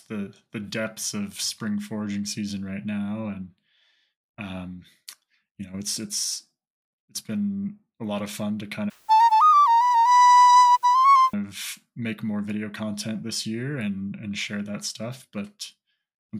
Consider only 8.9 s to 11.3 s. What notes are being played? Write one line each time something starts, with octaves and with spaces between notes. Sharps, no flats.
A5
A#5
A5
D#6
D6
A#5
B5
A#5
B5
B5
C6
C#6
C6